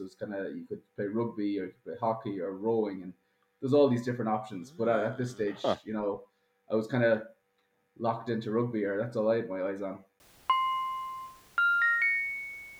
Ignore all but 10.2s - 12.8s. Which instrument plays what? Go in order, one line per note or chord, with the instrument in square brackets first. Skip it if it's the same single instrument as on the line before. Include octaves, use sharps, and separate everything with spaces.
[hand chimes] C6
F6
A#6
C#7